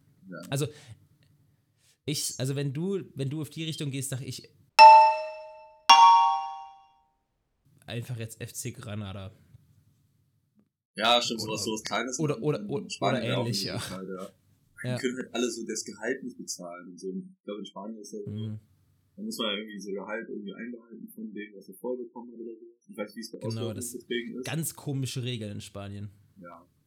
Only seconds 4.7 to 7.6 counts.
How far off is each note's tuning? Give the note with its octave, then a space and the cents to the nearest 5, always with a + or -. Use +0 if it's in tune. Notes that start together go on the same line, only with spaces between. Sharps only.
D#5 +0 A5 +10
G5 +0 A#5 -10 C#6 +5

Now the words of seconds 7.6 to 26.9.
einfach jetzt FC Granada. Ja, stimmt, Oder- sowas, sowas Kleines. oder- oder- oder- Spanien oder ähnlich, ja. Möglichkeit, ja. Ja. Die können halt alle so das Gehalt nicht bezahlen und so. Ich glaube, in Spanien ist ja so, Mhm. da muss man ja irgendwie so Gehalt irgendwie einbehalten von dem, was er vorbekommen hat oder so. Ich weiß, wie es bei Genau, das- ist. Ganz komische Regeln in Spanien. Ja.